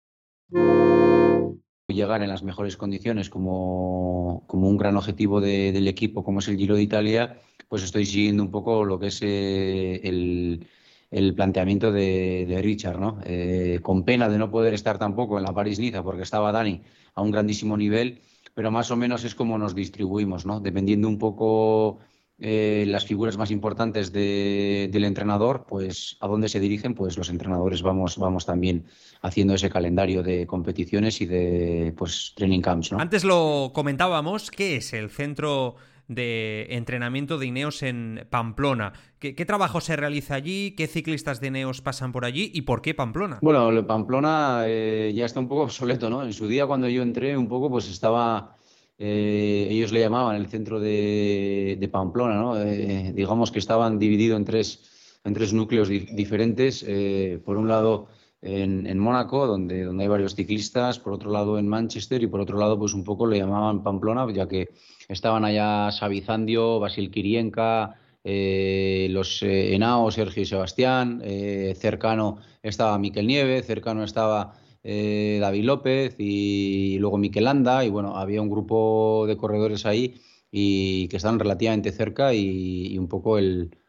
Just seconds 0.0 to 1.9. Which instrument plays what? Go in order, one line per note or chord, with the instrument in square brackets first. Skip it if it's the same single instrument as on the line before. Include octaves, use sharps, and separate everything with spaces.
[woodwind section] G2 C#3 F3 A#3 D#4 F4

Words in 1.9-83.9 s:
llegar en las mejores condiciones como, como un gran objetivo del equipo, como es el Giro de Italia, pues estoy siguiendo un poco lo que es eh, el, el, planteamiento de, Richard, ¿no? Eh, con pena de no poder estar tampoco en la París-Niza porque estaba Dani a un grandísimo nivel, pero más o menos es como nos distribuimos, ¿no? Dependiendo un poco eh, las figuras más importantes del entrenador, pues a dónde se dirigen, pues los entrenadores vamos, vamos también haciendo ese calendario de competiciones y de pues training camps. Antes lo comentábamos, ¿qué es el centro de entrenamiento de Ineos en Pamplona? ¿Qué, trabajo se realiza allí? ¿Qué ciclistas de Ineos pasan por allí? ¿Y por qué Pamplona? Bueno, Pamplona eh, ya está un poco obsoleto, ¿no? En su día cuando yo entré un poco pues estaba eh, ellos le llamaban el centro de, Pamplona, ¿no? Eh, digamos que estaban divididos en tres, en tres núcleos diferentes. Eh, por un lado en, Mónaco, donde, donde hay varios ciclistas, por otro lado en Manchester y por otro lado pues un poco le llamaban Pamplona, ya que estaban allá Savizandio, Basil Kirienka, los Henao, Sergio y Sebastián, cercano estaba Miquel Nieve, cercano estaba eh, David López y luego Miquel Anda, y bueno, había un grupo de corredores ahí y que estaban relativamente cerca y, un poco el,